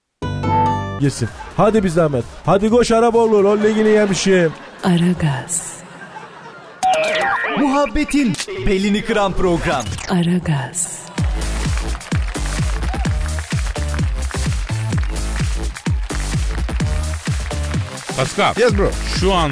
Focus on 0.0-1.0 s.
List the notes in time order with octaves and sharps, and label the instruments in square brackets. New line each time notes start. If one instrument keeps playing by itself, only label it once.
[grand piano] G1 [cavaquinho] B4
[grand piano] G2 E3 B3 [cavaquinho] A4
[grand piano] G2 [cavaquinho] D5